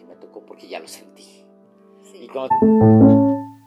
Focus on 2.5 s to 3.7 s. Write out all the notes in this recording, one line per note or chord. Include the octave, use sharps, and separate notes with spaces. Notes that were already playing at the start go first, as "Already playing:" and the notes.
Already playing: A5
A3
A2
C#4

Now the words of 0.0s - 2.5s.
que me tocó porque ya lo sentí. Y cuando